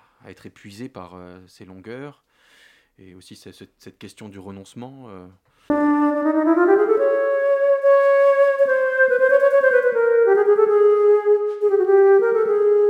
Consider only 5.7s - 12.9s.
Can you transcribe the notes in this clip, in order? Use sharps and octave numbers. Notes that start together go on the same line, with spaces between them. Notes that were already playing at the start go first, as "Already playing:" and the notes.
Already playing: D4
D4
D#4
D#4
E4
F4
G4
G#4
A4
C#5
C#5
C#5
C5
B4
C5
C#5
C#5
C#5
C5
B4
B4
A#4
G4
G#4
G#4
A4
G#4
G#4
G4
F#4
G4
A#4
A4
G#4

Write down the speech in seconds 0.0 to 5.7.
à être épuisé par euh, ces longueurs. Et aussi cette, cette question du renoncement euh,